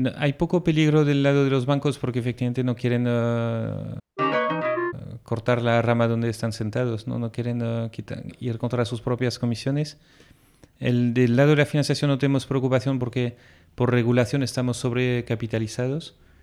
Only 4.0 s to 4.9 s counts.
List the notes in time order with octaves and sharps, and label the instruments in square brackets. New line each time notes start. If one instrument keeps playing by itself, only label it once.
[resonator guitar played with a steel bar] D#3 C#4 A#5 [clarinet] G4
[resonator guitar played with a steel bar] A#3 C#5 D#5 [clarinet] B4
[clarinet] E3 [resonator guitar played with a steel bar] D#4
[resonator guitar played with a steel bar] B2 E4 [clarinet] D#5
[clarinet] F4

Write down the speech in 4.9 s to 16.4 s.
cortar la rama donde están sentados, no, no quieren eh, ir contra sus propias comisiones. El, del lado de la financiación no tenemos preocupación porque por regulación estamos sobrecapitalizados